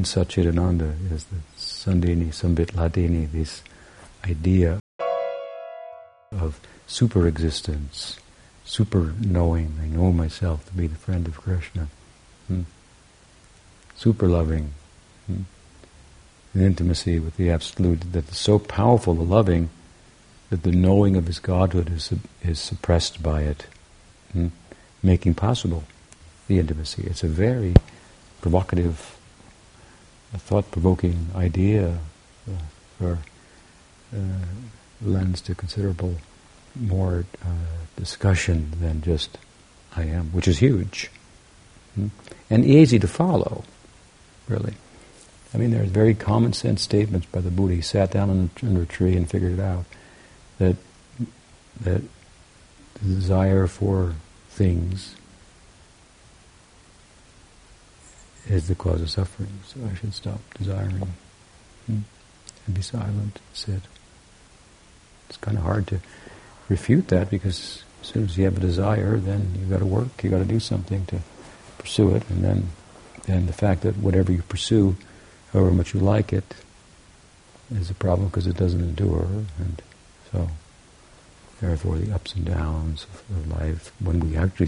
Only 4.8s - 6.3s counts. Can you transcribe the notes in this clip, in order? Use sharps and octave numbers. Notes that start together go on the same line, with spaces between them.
B4 C#5 E5 F5 C#6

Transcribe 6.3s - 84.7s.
of super existence, super knowing. I know myself to be the friend of Krishna. Hmm. Super loving. Hmm. The intimacy with the Absolute that is so powerful, the loving, that the knowing of his Godhood is, is suppressed by it, hmm. making possible the intimacy. It's a very provocative, thought-provoking idea uh, for uh, lends to considerable more uh, discussion than just I am, which is huge hmm? and easy to follow, really. I mean, there's very common sense statements by the Buddha. He sat down under a tree and figured it out that that the desire for things is the cause of suffering. So I should stop desiring hmm, and be silent, sit. It's kind of hard to refute that because as soon as you have a desire, then you've got to work, you've got to do something to pursue it, and then, then the fact that whatever you pursue, however much you like it, is a problem because it doesn't endure, and so therefore the ups and downs of, of life when we actually